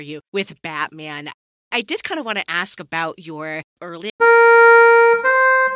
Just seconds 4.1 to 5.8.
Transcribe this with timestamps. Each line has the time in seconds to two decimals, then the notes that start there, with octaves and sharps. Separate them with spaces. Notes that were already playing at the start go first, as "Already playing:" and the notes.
4.21 A#4
5.24 C5